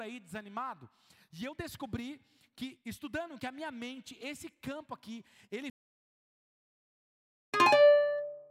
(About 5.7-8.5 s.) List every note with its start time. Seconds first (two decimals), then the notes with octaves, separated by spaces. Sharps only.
7.54 G#4
7.60 F4
7.66 G#5
7.72 D5